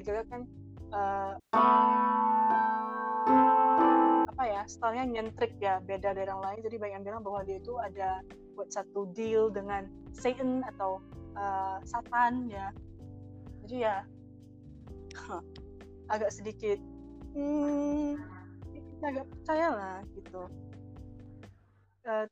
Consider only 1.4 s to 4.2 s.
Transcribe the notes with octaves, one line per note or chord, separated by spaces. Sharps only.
A3 B3 B5
G5
C4 A4
E3 D5